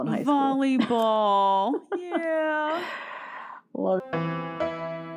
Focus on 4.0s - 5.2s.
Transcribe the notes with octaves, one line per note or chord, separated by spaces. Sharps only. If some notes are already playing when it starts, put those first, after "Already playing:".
Already playing: C4
E3
E4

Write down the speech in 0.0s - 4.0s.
in high school. Volleyball. yeah. Love